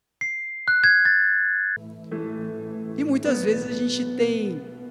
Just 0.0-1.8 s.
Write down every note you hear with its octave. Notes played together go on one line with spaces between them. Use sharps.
C7
F#6
G#6
A6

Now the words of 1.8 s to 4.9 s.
E muitas vezes a gente tem